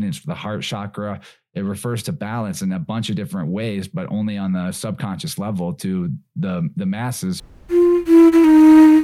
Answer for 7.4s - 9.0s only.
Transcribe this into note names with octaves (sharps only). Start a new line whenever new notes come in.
F4
E4
E4
D#4